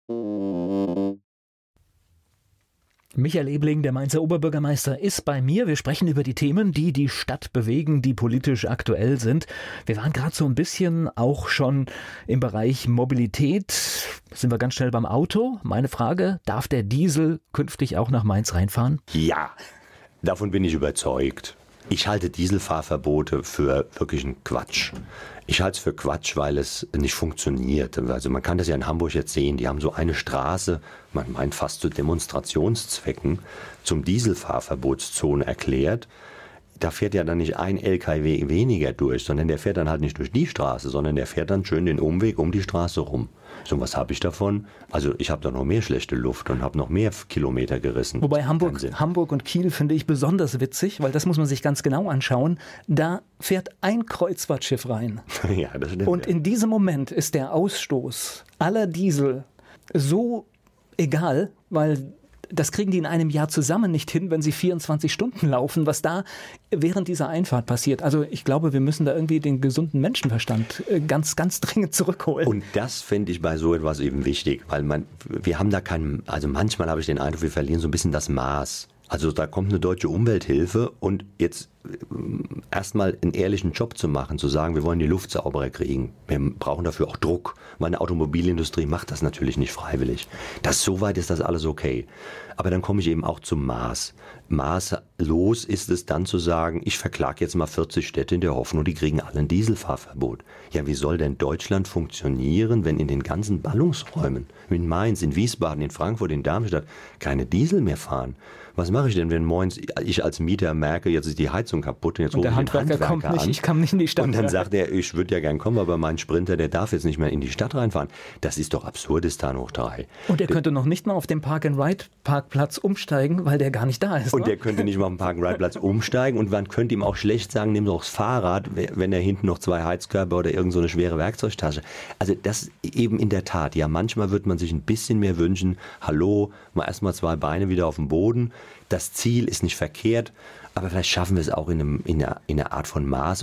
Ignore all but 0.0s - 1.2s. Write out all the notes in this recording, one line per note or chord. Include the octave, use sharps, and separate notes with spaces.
A#2
G#2
G2
F2
G2
F2
G2